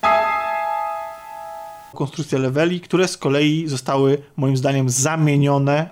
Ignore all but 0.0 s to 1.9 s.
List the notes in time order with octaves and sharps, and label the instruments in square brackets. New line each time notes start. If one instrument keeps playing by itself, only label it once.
[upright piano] E5 G#5 A5 D#6 E6 C7